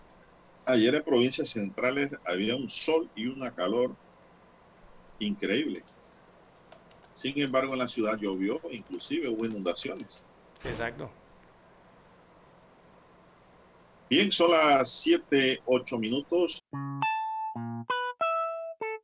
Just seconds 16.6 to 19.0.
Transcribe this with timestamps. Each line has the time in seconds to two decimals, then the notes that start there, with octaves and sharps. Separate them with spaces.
16.73 C#3
17.02 A5
17.56 A#2
17.90 B4
18.21 E5
18.81 A4